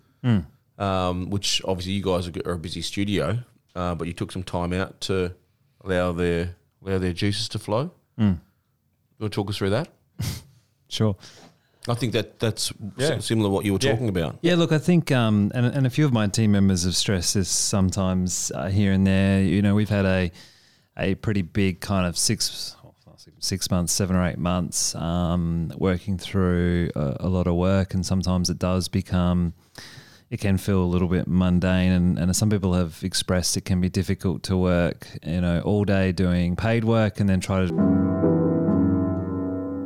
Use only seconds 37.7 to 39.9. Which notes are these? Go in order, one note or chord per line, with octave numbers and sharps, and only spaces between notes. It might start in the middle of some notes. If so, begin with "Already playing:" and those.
Already playing: E3 B3 G4
F#2
E3 B3 D4 G4
F#2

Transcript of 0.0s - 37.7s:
Mm. um, which obviously you guys are a busy studio, uh, but you took some time out to allow their allow their juices to flow. Mm. You want to talk us through that? Sure. I think that that's Yeah. similar to what you were Yeah. talking about. Yeah, look, I think, um, and, and a few of my team members have stressed this sometimes uh, here and there. You know, we've had a a pretty big kind of six six months, seven or eight months, um, working through a, a lot of work, and sometimes it does become. It can feel a little bit mundane, and, and some people have expressed it can be difficult to work, you know, all day doing paid work and then try to